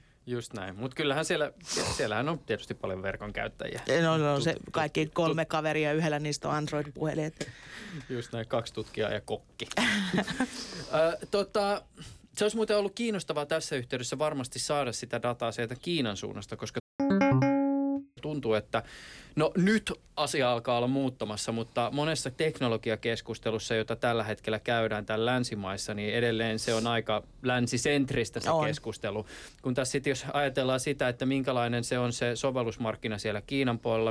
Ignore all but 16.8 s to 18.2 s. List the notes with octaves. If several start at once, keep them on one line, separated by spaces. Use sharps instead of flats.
C#4
G3
C#4
C3
C#4